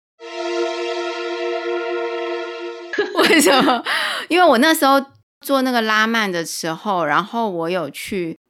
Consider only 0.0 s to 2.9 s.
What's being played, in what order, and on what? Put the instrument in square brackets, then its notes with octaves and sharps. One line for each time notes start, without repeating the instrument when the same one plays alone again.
[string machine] F4 A#4 E5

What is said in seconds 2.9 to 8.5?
为什么？因为我那时候做那个拉曼的时候，然后我有去，